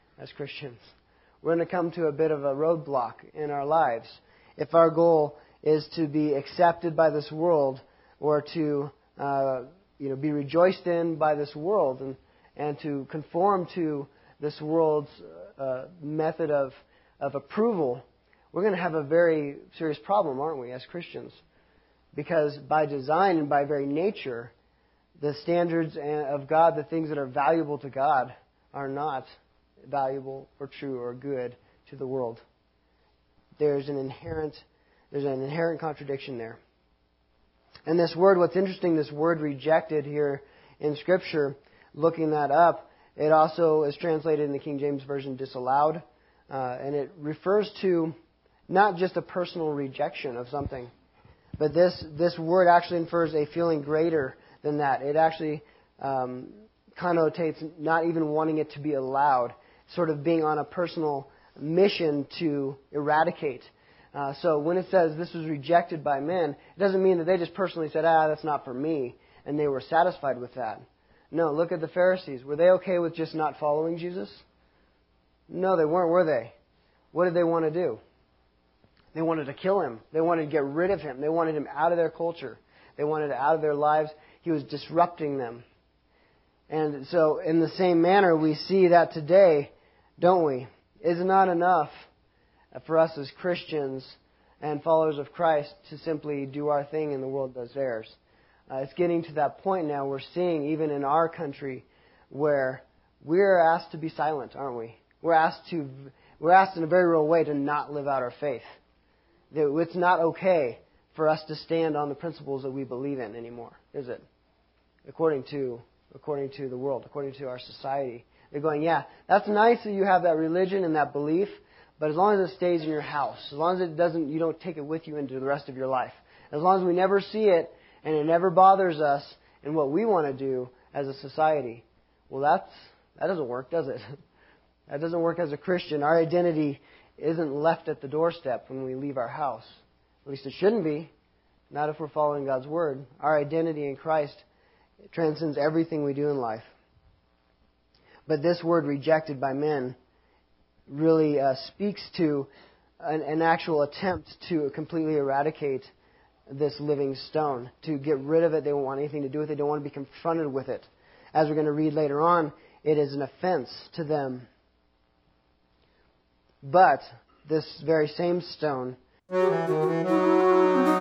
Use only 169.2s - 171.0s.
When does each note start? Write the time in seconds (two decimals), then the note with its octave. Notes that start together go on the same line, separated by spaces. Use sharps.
169.31 F#3
169.40 G4
169.49 E3
169.67 D#3 F#4
169.81 F#4
169.85 E3
170.03 F#3
170.08 E4
170.16 D#4
170.25 E4
170.41 F#4
170.52 E4
170.64 D#4
170.75 C4
170.85 D#4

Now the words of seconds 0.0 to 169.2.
as Christians? We're going to come to a bit of a roadblock in our lives. If our goal is to be accepted by this world or to uh, you know, be rejoiced in by this world and, and to conform to this world's uh, method of, of approval, we're going to have a very serious problem, aren't we, as Christians? Because by design and by very nature, the standards of God, the things that are valuable to God, are not valuable or true or good to the world. There's an inherent, there's an inherent contradiction there. And this word, what's interesting, this word rejected here in Scripture, looking that up, it also is translated in the King James Version disallowed, uh, and it refers to not just a personal rejection of something, but this, this word actually infers a feeling greater than that. It actually um, connotates not even wanting it to be allowed, sort of being on a personal mission to eradicate. Uh, so when it says this was rejected by men, it doesn't mean that they just personally said, ah, that's not for me, and they were satisfied with that. No, look at the Pharisees. Were they okay with just not following Jesus? No, they weren't, were they? What did they want to do? They wanted to kill him. They wanted to get rid of him. They wanted him out of their culture. They wanted out of their lives. He was disrupting them. And so, in the same manner, we see that today, don't we? Is it not enough for us as Christians and followers of Christ to simply do our thing and the world does theirs? Uh, it's getting to that point now we're seeing, even in our country, where we're asked to be silent, aren't we? We're asked to, we're asked in a very real way to not live out our faith. That it's not okay for us to stand on the principles that we believe in anymore, is it? According to, according to the world, according to our society. They're going, yeah, that's nice that you have that religion and that belief, but as long as it stays in your house, as long as it doesn't, you don't take it with you into the rest of your life, as long as we never see it and it never bothers us in what we want to do as a society, well, that's that doesn't work, does it? That doesn't work as a Christian. Our identity isn't left at the doorstep when we leave our house. At least it shouldn't be. Not if we're following God's word. Our identity in Christ transcends everything we do in life. But this word rejected by men really uh, speaks to an, an actual attempt to completely eradicate this living stone, to get rid of it. They don't want anything to do with it. They don't want to be confronted with it. As we're going to read later on, it is an offense to them. But this very same stone,